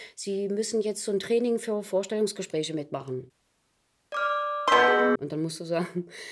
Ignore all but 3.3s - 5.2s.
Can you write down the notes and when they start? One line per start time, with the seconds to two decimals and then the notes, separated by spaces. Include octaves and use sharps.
4.12 D5 D6 F6
4.68 B2 C6 E6 G6 B6
4.88 G#4
5.00 B3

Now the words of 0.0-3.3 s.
Sie müssen jetzt so ein Training für Vorstellungsgespräche mitmachen.